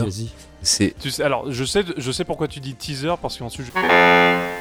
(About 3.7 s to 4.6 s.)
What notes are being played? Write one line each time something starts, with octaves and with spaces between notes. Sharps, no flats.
F#3
E2
F2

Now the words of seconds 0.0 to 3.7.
vas-y. C'est Tu sais, alors, je sais, je sais pourquoi tu dis teaser, parce qu'ensuite je